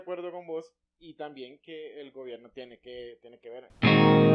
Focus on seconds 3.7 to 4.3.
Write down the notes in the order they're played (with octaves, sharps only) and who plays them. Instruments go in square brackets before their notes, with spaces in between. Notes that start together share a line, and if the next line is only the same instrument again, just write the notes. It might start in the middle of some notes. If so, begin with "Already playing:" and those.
[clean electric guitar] A#2 G#3 C4 D#4 F#4 [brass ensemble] D#3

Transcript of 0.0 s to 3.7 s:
acuerdo con vos y también que el gobierno tiene que, tiene que ver.